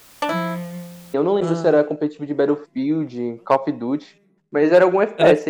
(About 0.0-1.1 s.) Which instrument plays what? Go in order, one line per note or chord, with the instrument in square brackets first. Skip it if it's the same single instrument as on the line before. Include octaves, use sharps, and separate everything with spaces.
[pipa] D4
[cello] F3 [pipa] E4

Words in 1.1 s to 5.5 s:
Eu não lembro Ah. se era competitivo de Battlefield, Call of Duty, mas era algum Era FPS.